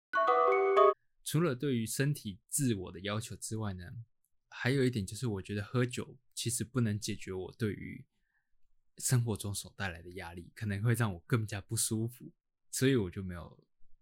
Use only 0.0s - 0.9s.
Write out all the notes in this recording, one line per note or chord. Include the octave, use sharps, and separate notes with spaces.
E5 C#6 F#6
B4 F#5 D6 D#6
G4 C#7
G4 G#4 D#5 E5 C#6 D#6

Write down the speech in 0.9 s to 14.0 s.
除了对于身体自我的要求之外呢，还有一点就是我觉得喝酒其实不能解决我对于生活中所带来的压力，可能会让我更加不舒服，所以我就没有